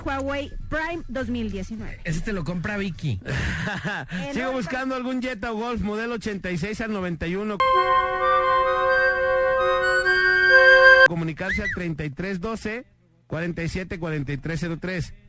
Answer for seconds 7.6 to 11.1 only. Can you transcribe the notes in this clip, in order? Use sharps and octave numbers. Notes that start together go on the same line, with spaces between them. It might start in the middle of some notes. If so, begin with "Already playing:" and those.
Already playing: C5 C6
F#4
C5 D6
C6
F#4 D#6
G6
C5
F#4 D#6
F#6
F#4 G6
C5